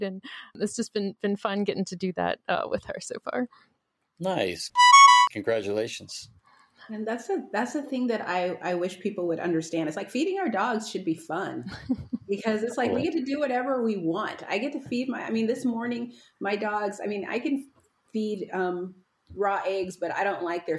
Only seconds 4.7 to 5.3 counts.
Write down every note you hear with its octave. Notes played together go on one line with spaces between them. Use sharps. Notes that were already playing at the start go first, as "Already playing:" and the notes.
B5
C#6
B5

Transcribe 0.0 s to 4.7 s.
And it's just been been fun getting to do that uh, with her so far. Nice.